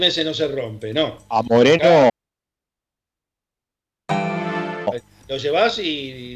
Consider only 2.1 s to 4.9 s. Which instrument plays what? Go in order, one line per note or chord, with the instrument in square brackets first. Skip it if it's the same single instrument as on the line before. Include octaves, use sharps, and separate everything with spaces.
[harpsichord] G2 [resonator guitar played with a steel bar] E3 G5 [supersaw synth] F3 D4 A4